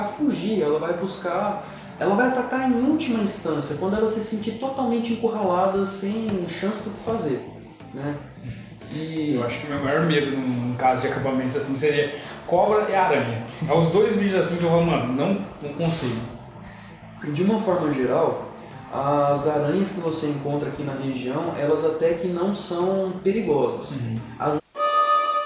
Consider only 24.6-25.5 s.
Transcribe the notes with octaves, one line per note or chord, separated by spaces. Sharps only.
D5 D#6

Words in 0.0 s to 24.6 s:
fugir, ela vai buscar, ela vai atacar em última instância, quando ela se sentir totalmente encurralada, sem chance do que fazer, né? E Eu acho que o meu maior medo num, caso de acampamento assim seria cobra e aranha. É os dois vídeos assim que eu falo, mano, não, não consigo. De uma forma geral, as aranhas que você encontra aqui na região, elas até que não são perigosas. As